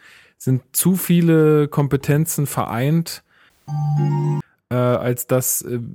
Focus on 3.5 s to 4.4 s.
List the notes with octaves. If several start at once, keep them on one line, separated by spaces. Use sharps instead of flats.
D3 G5
G3 A#3 C#4 F4 G#5
A#5
D3 B5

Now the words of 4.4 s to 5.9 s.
äh, als dass äh,